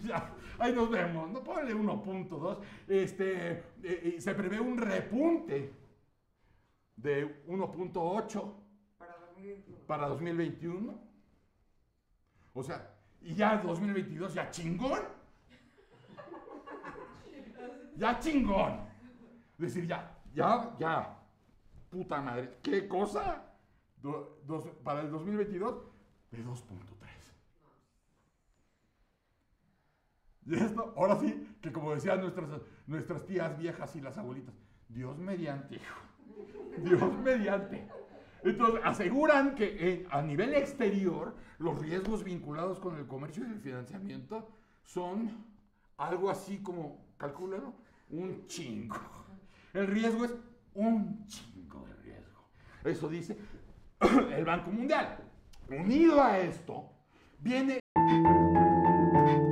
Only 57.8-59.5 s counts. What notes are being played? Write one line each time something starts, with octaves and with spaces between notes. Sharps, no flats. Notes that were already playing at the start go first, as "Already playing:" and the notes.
E3 A5
E3
F2 A5
F2
F2 G#5
F2
F2 A5
E3
D3 A5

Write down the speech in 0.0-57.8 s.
ya, ahí nos vemos, no ponle 1.2. Este, eh, eh, se prevé un repunte de 1.8 Para 2021. para 2021. O sea, y ya 2022, ya chingón. Ya chingón. Decir, ya, ya, ya. Puta madre. ¿Qué cosa? Do- dos- para el 2022, de 2.3. Y esto, ahora sí, que como decían nuestras, nuestras tías viejas y las abuelitas, Dios mediante, hijo. Dios mediante. Entonces, aseguran que eh, a nivel exterior los riesgos vinculados con el comercio y el financiamiento son algo así como, calcúlalo, un chingo. El riesgo es un chingo de riesgo. Eso dice el Banco Mundial. Unido a esto, viene